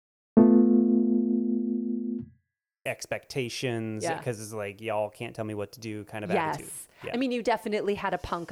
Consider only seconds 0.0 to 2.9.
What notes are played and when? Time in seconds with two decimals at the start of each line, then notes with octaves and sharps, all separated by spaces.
0.37 A3 B3 F4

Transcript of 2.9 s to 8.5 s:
expectations because yeah. it's like y'all can't tell me what to do kind of yes. attitude. Yeah. I mean, you definitely had a punk